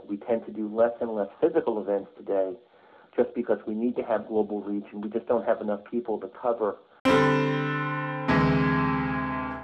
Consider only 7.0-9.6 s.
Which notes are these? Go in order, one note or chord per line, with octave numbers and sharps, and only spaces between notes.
D3 G3 C4
D2 C3 E3 G#3